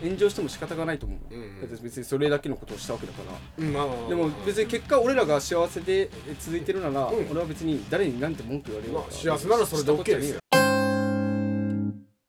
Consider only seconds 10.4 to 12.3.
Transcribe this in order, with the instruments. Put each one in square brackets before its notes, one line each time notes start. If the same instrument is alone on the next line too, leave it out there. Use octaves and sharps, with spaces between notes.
[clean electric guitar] G#2 C#4 G5 [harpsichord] C5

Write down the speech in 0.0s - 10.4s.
炎上しても仕方がないと思う。うんうん。だって別にそれだけのことをしたわけだから。でも別に結果俺らが幸せで続いてるなら、うん。俺は別に誰に何て文句言われようまあ幸せならそれで OK ですよ。